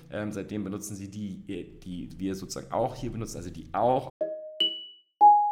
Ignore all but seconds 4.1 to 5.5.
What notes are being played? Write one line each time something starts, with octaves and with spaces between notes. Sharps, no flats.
D#5
F#7
G#5